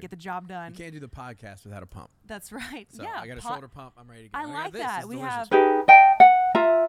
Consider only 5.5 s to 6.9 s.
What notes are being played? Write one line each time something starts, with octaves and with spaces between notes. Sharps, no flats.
D#4 G4 G#4 B4
D#5 G5 A5
F#5
F4 E5 A#5